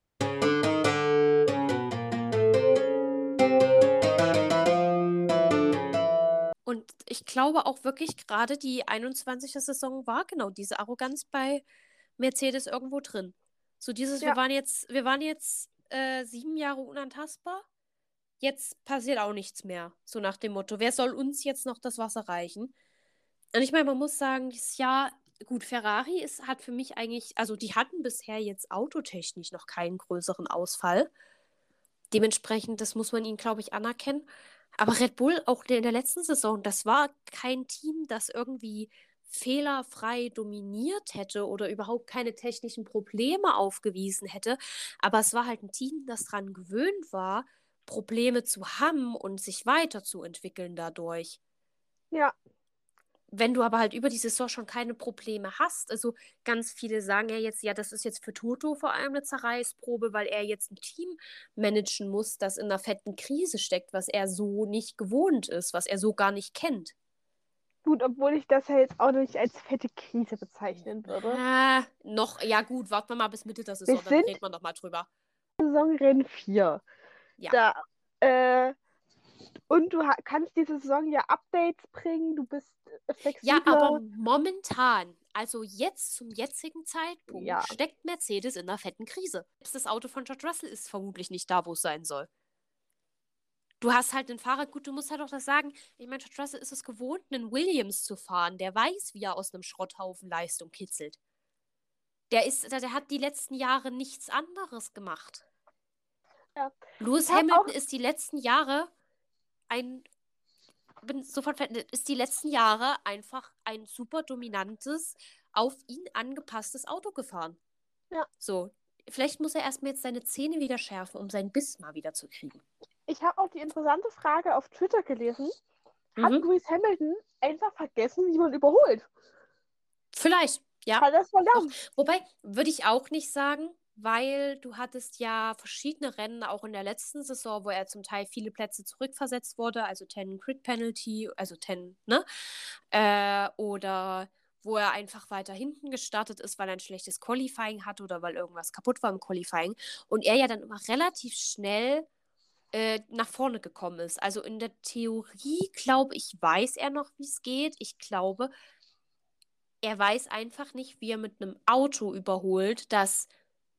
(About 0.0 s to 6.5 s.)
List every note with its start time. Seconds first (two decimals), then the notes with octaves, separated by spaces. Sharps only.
0.21 C#3 C#4
0.42 D3 D4
0.63 D#3 D#4
0.84 D3 D4
1.48 C#3 C#4
1.69 B2 B3
1.91 A#2 A#3
2.12 A#2 A#3
2.32 A2 A3
2.54 C3 C4
2.75 C#3 C#4
3.39 C3 C4
3.60 C3 C4
3.81 C#3 C#4
4.02 D#3 D#4
4.18 E3 E4
4.34 D#3 D#4
4.50 E3 E4
4.66 F3 F4
5.29 E3 E4
5.51 D3 D4
5.72 C#3 C#4
5.93 E3 E4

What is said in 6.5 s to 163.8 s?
Und ich glaube auch wirklich, gerade die 21. Saison war genau diese Arroganz bei Mercedes irgendwo drin. So dieses, ja. wir waren jetzt, wir waren jetzt äh, sieben Jahre unantastbar. Jetzt passiert auch nichts mehr. So nach dem Motto, wer soll uns jetzt noch das Wasser reichen? Und ich meine, man muss sagen, dieses Jahr gut, Ferrari ist, hat für mich eigentlich, also die hatten bisher jetzt autotechnisch noch keinen größeren Ausfall. Dementsprechend, das muss man ihnen, glaube ich, anerkennen. Aber Red Bull, auch in der letzten Saison, das war kein Team, das irgendwie fehlerfrei dominiert hätte oder überhaupt keine technischen Probleme aufgewiesen hätte. Aber es war halt ein Team, das daran gewöhnt war, Probleme zu haben und sich weiterzuentwickeln dadurch. Ja. Wenn du aber halt über die Saison schon keine Probleme hast, also ganz viele sagen ja jetzt, ja, das ist jetzt für Toto vor allem eine Zerreißprobe, weil er jetzt ein Team managen muss, das in einer fetten Krise steckt, was er so nicht gewohnt ist, was er so gar nicht kennt. Gut, obwohl ich das ja jetzt auch nicht als fette Krise bezeichnen würde. Äh, noch, ja gut, warten wir mal bis Mitte der Saison, Wir dann reden wir noch mal drüber. Saisonrennen 4. Ja. Da, äh, und du kannst diese Saison ja Updates bringen, du bist flexibler. Ja, aber momentan, also jetzt zum jetzigen Zeitpunkt, Ja. steckt Mercedes in einer fetten Krise. Selbst das Auto von George Russell ist vermutlich nicht da, wo es sein soll. Du hast halt einen Fahrer, gut, du musst halt auch das sagen, ich meine, George Russell ist es gewohnt, einen Williams zu fahren, der weiß, wie er aus einem Schrotthaufen Leistung kitzelt. Der ist, der, der hat die letzten Jahre nichts anderes gemacht. Ja. Lewis Hamilton ist die letzten Jahre ein bin sofort ist die letzten Jahre einfach ein super dominantes, auf ihn angepasstes Auto gefahren. Ja. So, vielleicht muss er erstmal jetzt seine Zähne wieder schärfen, um seinen Biss mal wieder zu kriegen. Ich habe auch die interessante Frage auf Twitter gelesen. Hat Mhm. Lewis Hamilton einfach vergessen, wie man überholt? Vielleicht, ja. Hat es verlernt? Wobei, würde ich auch nicht sagen, weil du hattest ja verschiedene Rennen, auch in der letzten Saison, wo er zum Teil viele Plätze zurückversetzt wurde, also 10 Crit Penalty, also 10, ne? Äh, oder wo er einfach weiter hinten gestartet ist, weil er ein schlechtes Qualifying hatte oder weil irgendwas kaputt war im Qualifying. Und er ja dann immer relativ schnell äh, nach vorne gekommen ist. Also in der Theorie, glaube ich, weiß er noch, wie es geht. Ich glaube, er weiß einfach nicht, wie er mit einem Auto überholt, das